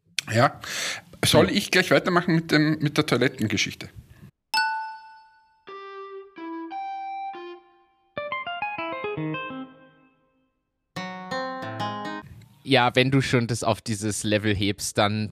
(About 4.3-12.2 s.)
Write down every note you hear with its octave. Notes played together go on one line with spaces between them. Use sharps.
A5 F#6
G4
E4
G5
F4
D5
C6
F5
G#5
E4
C5
G#4
D#3
C5
C4
F#3
C4
A2
G#3
D#4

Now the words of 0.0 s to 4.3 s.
ja. Soll ich gleich weitermachen mit, dem, mit der Toilettengeschichte?